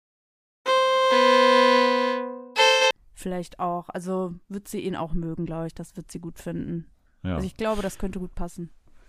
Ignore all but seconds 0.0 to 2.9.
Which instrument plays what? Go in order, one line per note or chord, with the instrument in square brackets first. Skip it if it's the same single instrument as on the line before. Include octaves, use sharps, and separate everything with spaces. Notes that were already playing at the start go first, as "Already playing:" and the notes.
[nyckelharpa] C5
[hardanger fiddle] B3
A4 C5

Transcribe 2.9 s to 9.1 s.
vielleicht auch, also wird sie ihn auch mögen, glaube ich, das wird sie gut finden. ja. Also ich glaube, das könnte gut passen.